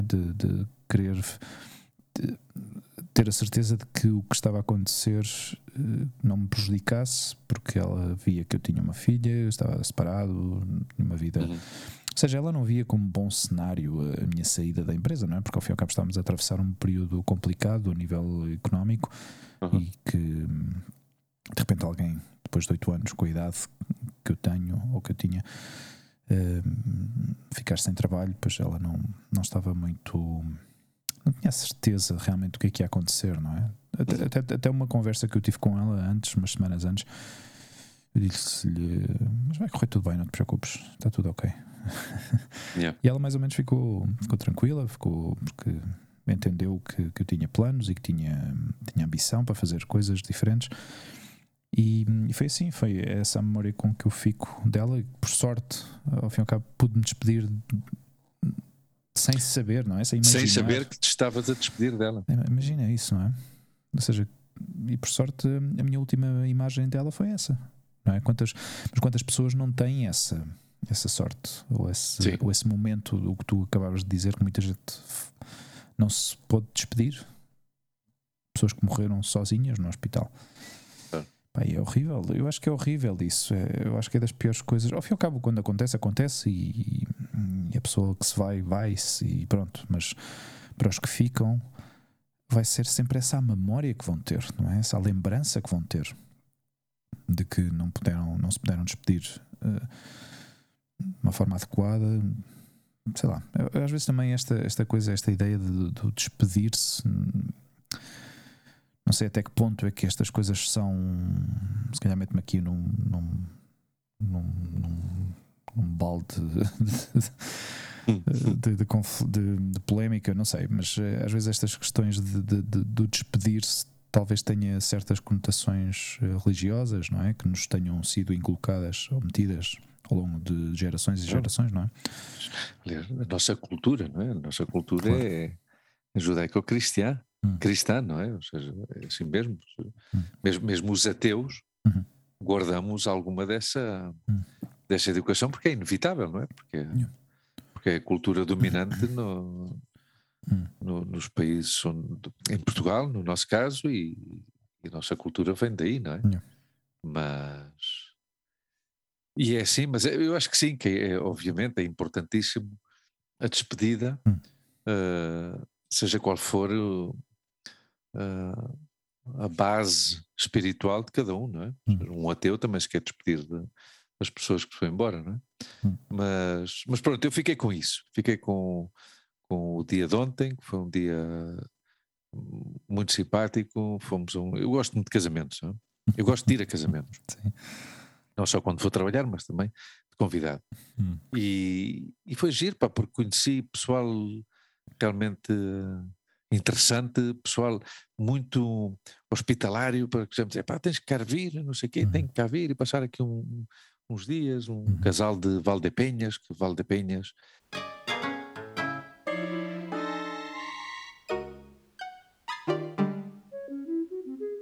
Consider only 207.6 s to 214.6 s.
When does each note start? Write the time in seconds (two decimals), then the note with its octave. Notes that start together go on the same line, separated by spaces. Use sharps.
207.73 D5 D#5 G#5
208.07 B2 G3 G#4 A#4 F5 A#5
208.22 C#4 F#5
208.56 A2
208.77 C#3 E4 G5
209.27 F3 D#4 E4 C#5 D5 C7
209.92 D4 D#4 A4 G#5 A5 C6 A#6
210.52 A#5 C6 C#6 B6
211.29 C#2 F#4 A#4 D#5 D#7
211.99 F#5 G6
212.48 A#5 B5 D#6 G#6 A6 C7
212.67 D#3 F4 G4 D5
212.98 D3 G3 G#3
213.52 C#5
213.69 C#4
213.87 E4
214.10 F#4
214.25 C4
214.40 G#4